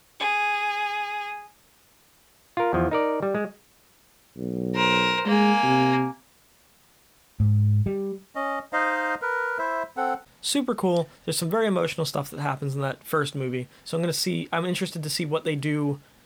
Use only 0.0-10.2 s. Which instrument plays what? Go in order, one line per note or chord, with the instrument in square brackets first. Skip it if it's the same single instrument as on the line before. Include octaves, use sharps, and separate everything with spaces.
[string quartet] G#4
[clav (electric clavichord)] F4 A#4
E2 F3
D#4 A#4 D5
G3
G#3
[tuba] B1
[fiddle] A#4 C5
[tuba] G#3 [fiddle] A#3 G#5
[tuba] C3
[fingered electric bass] G#2
G3
[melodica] C#4 D#5
D#4 C5 D#5 F5
A#4 B4
E4 C5 E5
C4 A4 F#5